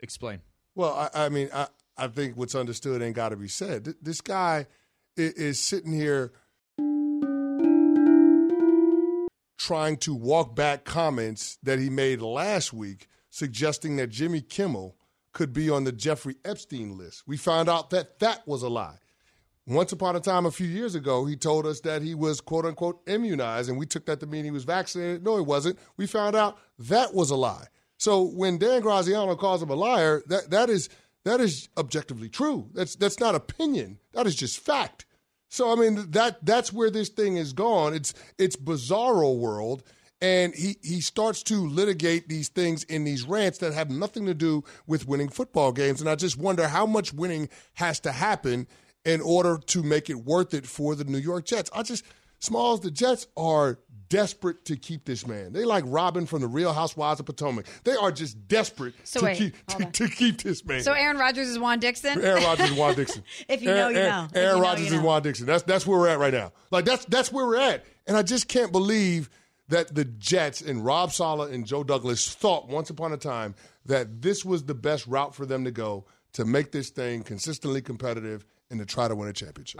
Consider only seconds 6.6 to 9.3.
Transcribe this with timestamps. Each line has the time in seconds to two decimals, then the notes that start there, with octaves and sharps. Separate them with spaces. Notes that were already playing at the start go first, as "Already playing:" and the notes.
6.78 D4
7.22 C#4
7.59 E4
7.64 D4
7.96 D4
8.06 E4
8.50 F4
8.60 E4
8.68 F4
8.92 F4